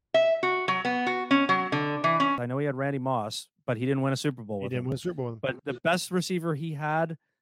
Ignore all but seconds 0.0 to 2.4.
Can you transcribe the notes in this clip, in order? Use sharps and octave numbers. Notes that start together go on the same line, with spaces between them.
E5
F#4
F#3
B3
F#4
C#4
F#3
D3
E3
C#4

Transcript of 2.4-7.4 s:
I know he had Randy Moss, but he didn't win a Super Bowl He with didn't him. win a Super Bowl. with him. But the best receiver he had